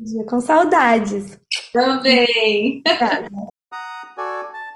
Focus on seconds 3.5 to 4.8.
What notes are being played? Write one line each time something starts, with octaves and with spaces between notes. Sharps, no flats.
F#5 A#5 D#6
F#4 A4 D5 G#5
A5